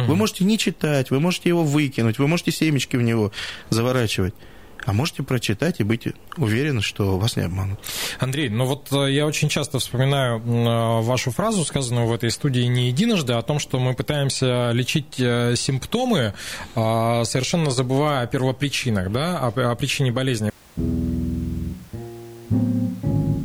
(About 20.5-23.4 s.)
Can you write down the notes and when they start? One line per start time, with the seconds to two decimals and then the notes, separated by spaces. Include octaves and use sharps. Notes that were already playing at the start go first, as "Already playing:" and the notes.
20.77 B1 E2
21.93 A#2
22.50 A2 F#3 B3 C4
23.03 D1 G#1 A#2 C#4